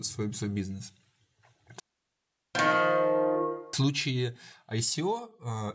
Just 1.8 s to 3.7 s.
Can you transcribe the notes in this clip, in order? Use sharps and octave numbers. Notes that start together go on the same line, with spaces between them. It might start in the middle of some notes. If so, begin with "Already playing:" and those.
D#3 F3